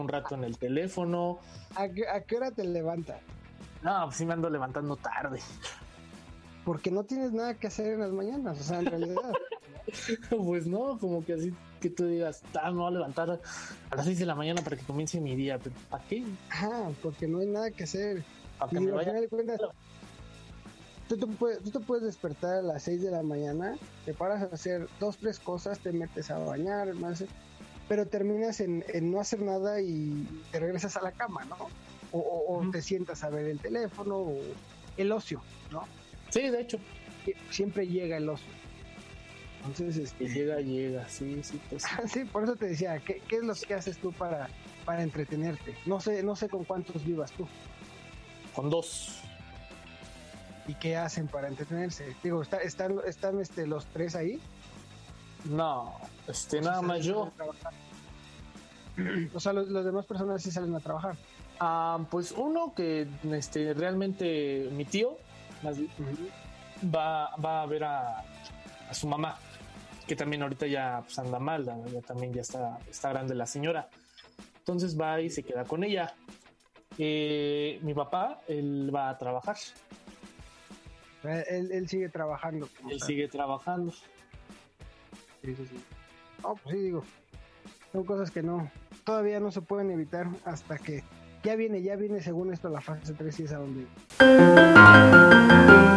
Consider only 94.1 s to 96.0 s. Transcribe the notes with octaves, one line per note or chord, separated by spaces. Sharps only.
C4 G6
F3
E4 G6
G#2 F6
F6
C4 G6
F3 F6
A#3 G6
F2 G6
G3 F6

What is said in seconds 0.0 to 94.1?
un rato en el teléfono. ¿A qué, hora te levantas? No, pues sí me ando levantando tarde. Porque no tienes nada que hacer en las mañanas, o sea, en realidad. pues no, como que así que tú digas, ah, me voy a levantar a las 6 de la mañana para que comience mi día. ¿Pero ¿Para qué? Ajá, porque no hay nada que hacer. Para que me vaya... tú, te puedes, tú te puedes despertar a las 6 de la mañana, te paras a hacer dos, tres cosas, te metes a bañar, más, pero terminas en, no hacer nada y te regresas a la cama, ¿no? O, te sientas a ver el teléfono, o el ocio, ¿no? Sí, de hecho. Siempre llega el ocio. Entonces, este... llega, llega, sí, sí, pues. sí, por eso te decía, ¿qué, es lo que haces tú para, para entretenerte? No sé, no sé con cuántos vivas tú. Con dos. ¿Y qué hacen para entretenerse? Digo, ¿están, están este, los tres ahí? No, este, nada más yo. O sea, los, demás personas sí salen a trabajar. Ah, pues uno que este, realmente mi tío va, va a ver a, a su mamá que también ahorita ya pues, anda mal, ya también ya está, está grande la señora. Entonces va y se queda con ella. Eh, mi papá, él va a trabajar. Eh, él, sigue trabajando. Él sigue trabajando. Sí, sí, sí. No, pues sí, digo. Son cosas que no, todavía no se pueden evitar hasta que ya viene, ya viene según esto la fase 3 y es a donde